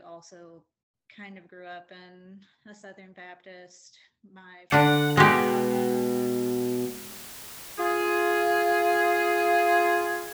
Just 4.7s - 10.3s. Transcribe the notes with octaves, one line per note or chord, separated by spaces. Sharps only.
D3 D4 F#5
B2 G#3 G4
F4 G#4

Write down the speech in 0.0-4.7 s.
also kind of grew up in a Southern Baptist. My